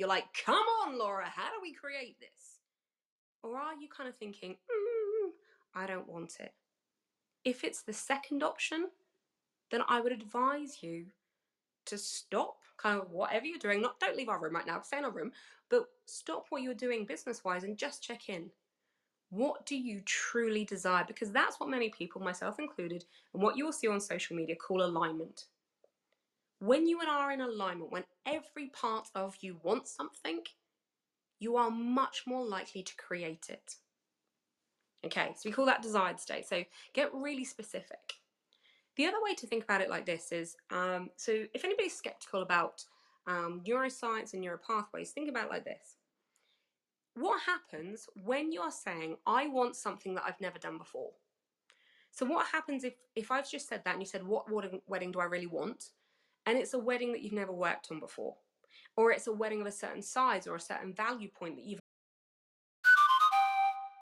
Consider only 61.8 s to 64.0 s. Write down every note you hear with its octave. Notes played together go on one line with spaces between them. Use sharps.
F#6
D6
C6
D#6
G5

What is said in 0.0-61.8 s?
You're like, come on, Laura, how do we create this? Or are you kind of thinking, mm, I don't want it? If it's the second option, then I would advise you to stop kind of whatever you're doing. Not don't leave our room right now, stay in our room, but stop what you're doing business wise and just check in. What do you truly desire? Because that's what many people, myself included, and what you will see on social media call alignment. When you are in alignment, when every part of you wants something, you are much more likely to create it. Okay, so we call that desired state. So get really specific. The other way to think about it like this is um, so if anybody's skeptical about um, neuroscience and neuropathways, think about it like this. What happens when you are saying, I want something that I've never done before? So, what happens if, if I've just said that and you said, What wedding do I really want? And it's a wedding that you've never worked on before, or it's a wedding of a certain size or a certain value point that you've